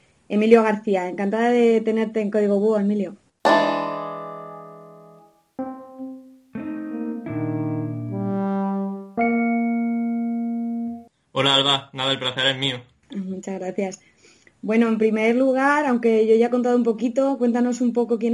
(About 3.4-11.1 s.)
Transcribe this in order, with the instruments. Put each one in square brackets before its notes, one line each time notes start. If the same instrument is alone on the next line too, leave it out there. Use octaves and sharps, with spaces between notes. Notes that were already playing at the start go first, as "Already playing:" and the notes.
[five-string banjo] E3 G#3 D4 A5
[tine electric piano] C4
[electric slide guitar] A3 C4 D#4
[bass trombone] A#3
[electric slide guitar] A#2 D4 E4 [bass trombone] D#3
[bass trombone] G3
[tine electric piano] A#3 F5 C#7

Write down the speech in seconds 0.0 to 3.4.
Emilio García. Encantada de tenerte en Código Búho, Emilio.